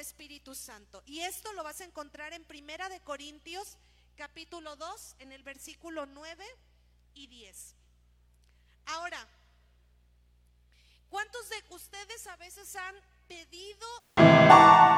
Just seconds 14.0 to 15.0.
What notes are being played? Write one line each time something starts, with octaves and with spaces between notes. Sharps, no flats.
G#1 A2 C3 E3
F#5 A5 A#5 C#6 D6